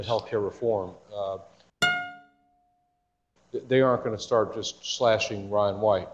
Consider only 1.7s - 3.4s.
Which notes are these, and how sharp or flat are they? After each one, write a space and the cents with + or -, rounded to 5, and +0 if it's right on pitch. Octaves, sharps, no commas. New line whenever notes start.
F5 +40